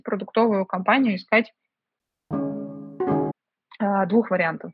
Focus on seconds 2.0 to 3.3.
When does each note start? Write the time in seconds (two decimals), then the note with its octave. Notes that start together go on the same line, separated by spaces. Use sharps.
2.31 D#3 G#3 C#4
3.00 F#4
3.07 D#3 G#3 C#4 G#4